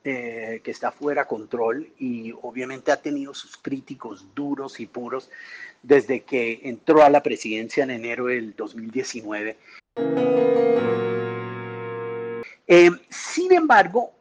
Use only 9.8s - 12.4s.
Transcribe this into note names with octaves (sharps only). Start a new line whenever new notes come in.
C#3 E3 A#3
B3
A#3
A#3
A#2 F#3 A#3